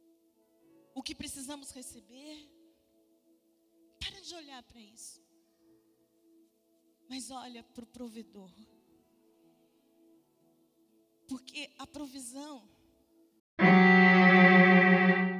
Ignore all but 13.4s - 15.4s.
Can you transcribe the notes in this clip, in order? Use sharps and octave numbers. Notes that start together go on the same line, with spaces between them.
F#3 G4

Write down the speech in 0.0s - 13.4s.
o que precisamos receber. Para de olhar para isso. Mas olha para o provedor. Porque a provisão